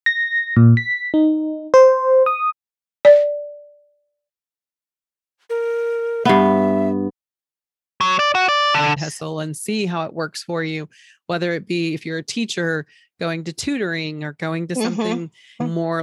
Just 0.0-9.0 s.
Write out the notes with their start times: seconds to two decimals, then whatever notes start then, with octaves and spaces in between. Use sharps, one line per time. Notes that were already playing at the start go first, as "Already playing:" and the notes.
0.06 A#6
0.56 A#2
0.77 B6
1.14 D#4
1.74 C5
2.26 D#6
3.05 D5
5.50 A#4
6.25 G2 B3 E5
8.01 F#3
8.19 D5
8.35 F#4
8.48 D5
8.74 D3